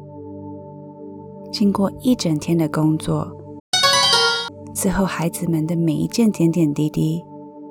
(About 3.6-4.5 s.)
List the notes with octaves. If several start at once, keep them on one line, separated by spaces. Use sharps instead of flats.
F#5
C#5
B5
G5
A#4